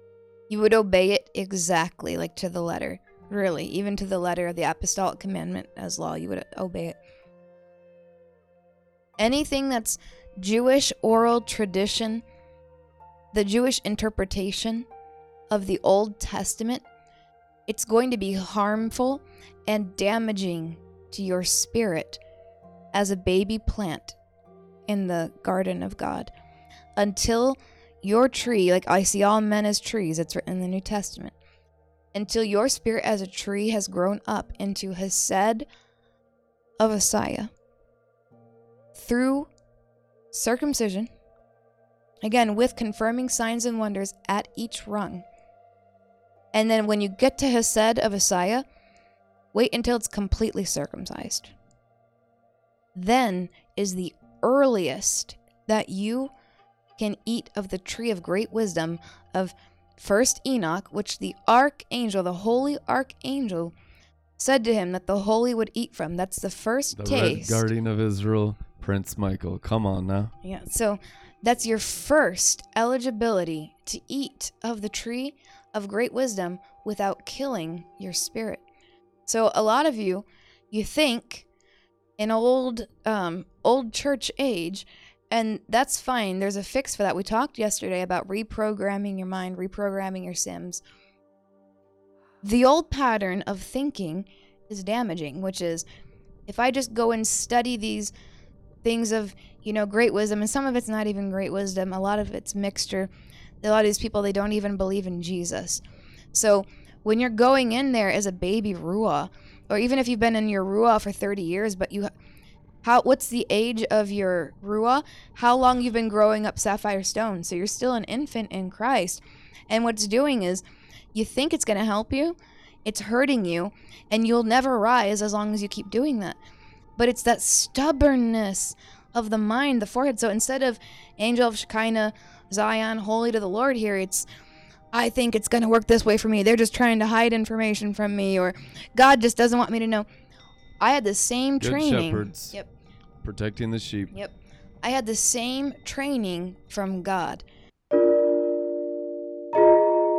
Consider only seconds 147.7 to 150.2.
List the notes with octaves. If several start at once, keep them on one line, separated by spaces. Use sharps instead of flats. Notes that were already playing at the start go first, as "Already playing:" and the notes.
D4 F4 A#4 D5
F4 G#4 D#5 A#5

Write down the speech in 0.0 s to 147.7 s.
you would obey it exactly, like to the letter. Really, even to the letter of the apostolic commandment as law, you would obey it. Anything that's Jewish oral tradition, the Jewish interpretation of the Old Testament, it's going to be harmful and damaging to your spirit as a baby plant in the garden of God until your tree, like I see all men as trees, it's written in the New Testament, until your spirit as a tree has grown up into Hesed of Messiah through circumcision, again, with confirming signs and wonders at each rung. And then when you get to Hesed of Messiah, wait until it's completely circumcised. Then is the earliest that you can eat of the tree of great wisdom of first Enoch, which the archangel, the holy archangel, said to him that the holy would eat from. That's the first The taste. red guardian of Israel, Prince Michael. Come on now. Yeah, so that's your first eligibility to eat of the tree of great wisdom without killing your spirit. So a lot of you, you think in old um, old church age, and that's fine. There's a fix for that. We talked yesterday about reprogramming your mind, reprogramming your sims. The old pattern of thinking is damaging, which is if I just go and study these things of you know great wisdom and some of it's not even great wisdom a lot of it's mixture a lot of these people they don't even believe in jesus so when you're going in there as a baby ruah or even if you've been in your ruah for 30 years but you how what's the age of your ruah how long you've been growing up sapphire stone so you're still an infant in christ and what's doing is you think it's going to help you it's hurting you and you'll never rise as long as you keep doing that but it's that stubbornness of the mind, the forehead. So instead of angel of Shekinah, Zion, holy to the Lord here, it's I think it's going to work this way for me. They're just trying to hide information from me, or God just doesn't want me to know. I had the same Good training. shepherds. Yep. Protecting the sheep. Yep. I had the same training from God.